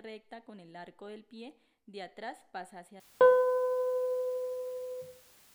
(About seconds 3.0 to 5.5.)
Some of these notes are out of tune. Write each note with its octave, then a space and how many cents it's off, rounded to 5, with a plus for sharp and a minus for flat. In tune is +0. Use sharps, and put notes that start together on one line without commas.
B4 +40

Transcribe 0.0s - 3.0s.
recta con el arco del pie de atrás pasa hacia